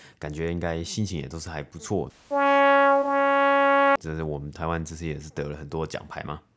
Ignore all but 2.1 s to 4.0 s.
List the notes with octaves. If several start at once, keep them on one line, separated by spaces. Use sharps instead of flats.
C#4
C#4